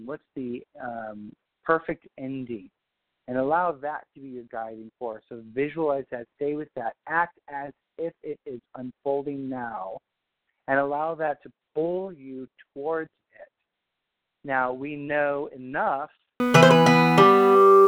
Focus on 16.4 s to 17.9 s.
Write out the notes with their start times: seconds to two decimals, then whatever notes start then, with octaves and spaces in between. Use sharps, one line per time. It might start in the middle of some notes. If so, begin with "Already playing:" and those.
Already playing: B3
16.54 E3 B4
16.62 C5
16.70 B4
16.86 B3
17.18 G3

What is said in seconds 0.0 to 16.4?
What's the um, perfect ending? And allow that to be your guiding force. So, visualize that. Stay with that. Act as if it is unfolding now, and allow that to pull you towards it. Now, we know enough